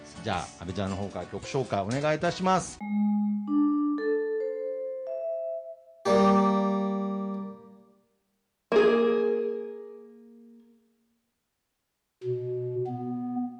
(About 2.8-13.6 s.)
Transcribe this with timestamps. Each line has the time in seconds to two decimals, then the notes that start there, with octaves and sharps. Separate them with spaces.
2.81 G#3
3.48 D4
3.98 A4
4.40 C5
5.07 E5
6.06 G3 A#3 G4
8.72 A#3 G#4
12.24 B2
12.87 B3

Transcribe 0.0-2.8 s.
じゃあ阿部ちゃんの方から曲紹介お願いいたします。